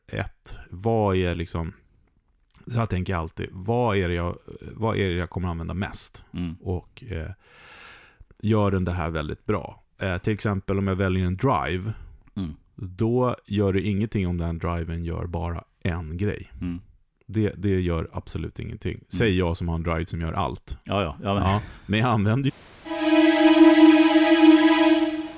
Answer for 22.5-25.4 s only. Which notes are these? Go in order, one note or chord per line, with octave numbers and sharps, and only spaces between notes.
D#4 E4 G#5 B5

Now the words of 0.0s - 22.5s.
ett, vad är liksom, så här tänker jag alltid, vad är det jag, vad är det jag kommer använda mest? Mm. Och eh, gör den det här väldigt bra? Eh, till exempel om jag väljer en drive, Mm. då gör det ingenting om den driven gör bara en grej. Mm. Det, det gör absolut ingenting. Säger jag som har en drive som gör allt. Ja, ja. Ja, men, Ja, men jag använder